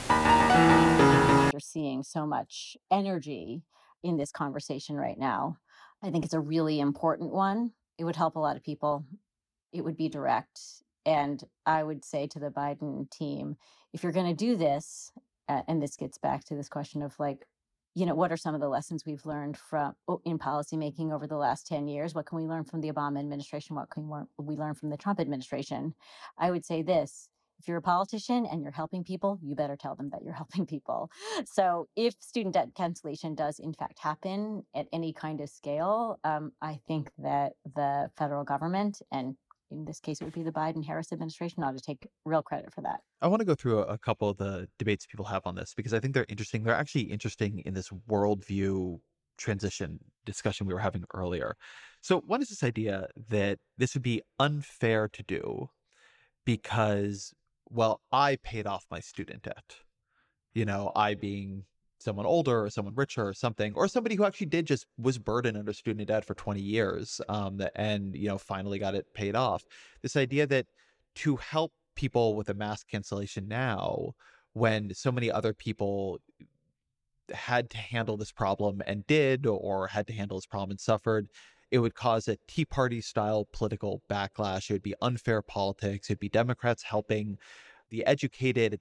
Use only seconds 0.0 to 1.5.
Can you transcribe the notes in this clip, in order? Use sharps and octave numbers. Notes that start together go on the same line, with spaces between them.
D#2 B5
D#2 A#5
D#2
E3 F#5
D#2
D#2
C#3
C#3
C#3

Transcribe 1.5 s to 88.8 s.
you're seeing so much energy in this conversation right now. I think it's a really important one. It would help a lot of people. It would be direct. And I would say to the Biden team, if you're going to do this, uh, and this gets back to this question of like, you know, what are some of the lessons we've learned from in policymaking over the last 10 years? What can we learn from the Obama administration? What can we learn from the Trump administration? I would say this if you're a politician and you're helping people, you better tell them that you're helping people. So, if student debt cancellation does in fact happen at any kind of scale, um, I think that the federal government and in this case, it would be the Biden Harris administration ought to take real credit for that. I want to go through a, couple of the debates people have on this because I think they're interesting. They're actually interesting in this worldview transition discussion we were having earlier. So, one is this idea that this would be unfair to do because, well, I paid off my student debt. You know, I being someone older or someone richer or something, or somebody who actually did just was burdened under student debt for 20 years um, and, you know, finally got it paid off. This idea that to help people with a mass cancellation now, when so many other people had to handle this problem and did, or had to handle this problem and suffered, it would cause a Tea Party style political backlash. It would be unfair politics. It'd be Democrats helping the educated at